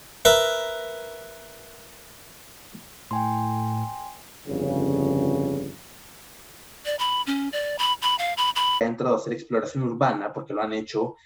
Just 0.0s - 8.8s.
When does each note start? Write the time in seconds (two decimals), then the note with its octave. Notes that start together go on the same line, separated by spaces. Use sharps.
0.25 A#4 B4 E5
3.11 A2 G5 G#5 C6
4.47 G1 F2 C#3
6.86 D5
6.99 B5
7.27 C#4
7.52 D5
7.79 B5
8.02 B5
8.19 F5
8.37 B5
8.56 B5